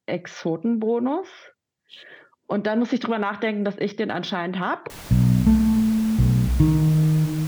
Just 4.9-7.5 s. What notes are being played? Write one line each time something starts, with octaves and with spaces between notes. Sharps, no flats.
B1
A3
B1
D#3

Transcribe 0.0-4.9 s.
Exotenbonus? Und dann musste ich drüber nachdenken, dass ich den anscheinend habe.